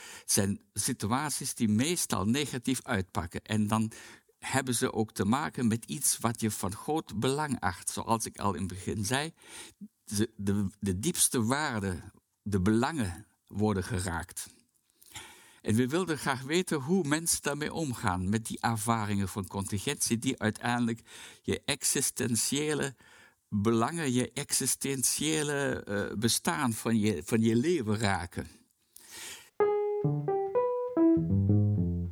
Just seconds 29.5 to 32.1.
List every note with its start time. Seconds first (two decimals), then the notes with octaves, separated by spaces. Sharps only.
29.60 G#4
30.04 D3
30.28 G4
30.55 B4
30.97 E4
31.17 E2
31.30 G2
31.49 G#2
31.78 F2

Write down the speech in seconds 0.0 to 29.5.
zijn situaties die meestal negatief uitpakken. En dan hebben ze ook te maken met iets wat je van groot belang acht. Zoals ik al in het begin zei, de, de, diepste waarden, de belangen worden geraakt. En we wilden graag weten hoe mensen daarmee omgaan, met die ervaringen van contingentie, die uiteindelijk je existentiële belangen, je existentiële uh, bestaan van je, van je leven raken.